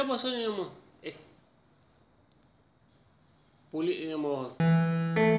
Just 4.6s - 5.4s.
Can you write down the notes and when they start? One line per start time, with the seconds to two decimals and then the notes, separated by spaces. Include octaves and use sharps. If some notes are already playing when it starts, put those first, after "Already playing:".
Already playing: E3
5.16 A3